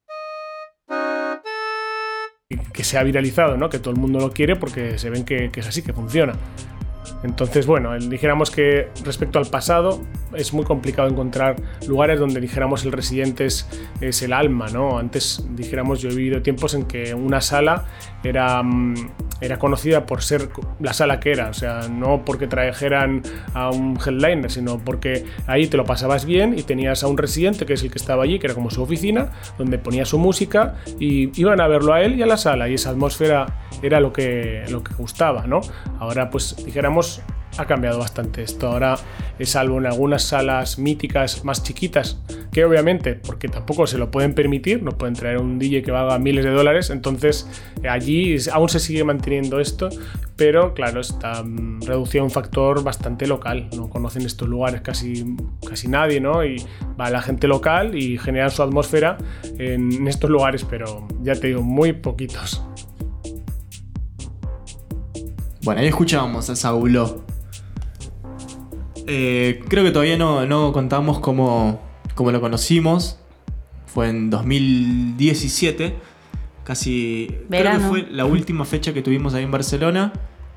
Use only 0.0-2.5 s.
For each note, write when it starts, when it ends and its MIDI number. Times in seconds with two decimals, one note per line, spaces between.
0.09 0.63 75
0.90 1.33 61
0.90 1.33 63
0.90 1.33 66
0.90 1.33 75
1.45 2.25 69
1.45 2.25 88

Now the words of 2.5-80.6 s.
que, se ha viralizado, ¿no? que todo el mundo lo quiere porque se ven que es así, que funciona. Entonces, bueno, dijéramos que respecto al pasado es muy complicado encontrar lugares donde dijéramos el residente es, es el alma, ¿no? Antes dijéramos yo he vivido tiempos en que una sala era, mm, era conocida por ser la sala que era, o sea, no porque trajeran a un headliner, sino porque ahí te lo pasabas bien y tenías a un residente que es el que estaba allí, que era como su oficina, donde ponía su música y iban a verlo a él y a la sala y esa atmósfera era lo que, lo que gustaba, ¿no? Ahora pues dijéramos ha cambiado bastante esto. Ahora, es salvo en algunas salas míticas más chiquitas, que obviamente, porque tampoco se lo pueden permitir, no pueden traer un DJ que valga miles de dólares, entonces eh, allí aún se sigue manteniendo esto, pero claro, está mm, reducido a un factor bastante local. No conocen estos lugares casi, casi nadie, ¿no? Y va la gente local y generan su atmósfera en estos lugares, pero ya te digo, muy poquitos. Bueno, ahí escuchábamos a Saulo. Eh, creo que todavía no, no contamos cómo, cómo lo conocimos. Fue en 2017. Casi. Creo Verano. que fue la última fecha que tuvimos ahí en Barcelona.